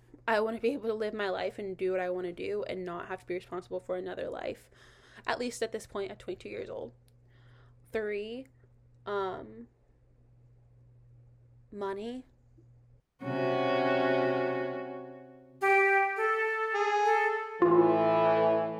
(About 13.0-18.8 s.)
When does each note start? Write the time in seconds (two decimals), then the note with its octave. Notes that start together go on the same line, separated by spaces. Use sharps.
13.23 C3 C#4 F#4
15.61 G4
16.17 A4
16.74 G#4
17.05 A4
17.62 A2 E3 F4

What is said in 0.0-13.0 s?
I want to be able to live my life and do what I want to do and not have to be responsible for another life. At least at this point at 22 years old. Three, um money.